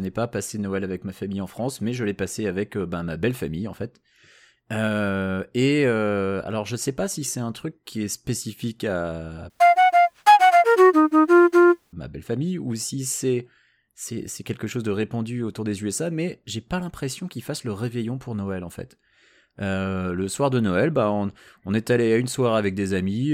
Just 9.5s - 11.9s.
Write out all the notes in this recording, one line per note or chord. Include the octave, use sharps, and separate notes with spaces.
F5
F#5
F5
G#5
F#5
F5
A#4
F#4
D#4
D#4
F4
F4